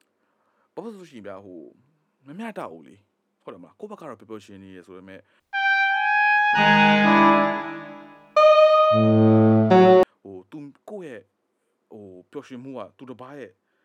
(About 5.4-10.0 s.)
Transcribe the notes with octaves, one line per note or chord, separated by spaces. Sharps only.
G5
G#5
D#3 G#3 A#5 F#6
D4 E4
D#5
A2
F#3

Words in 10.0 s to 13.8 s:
ဟို तू ကိုယ့်ရဲ့ဟိုပျော်ရွှင်မှုကသူတစ်ပားရဲ့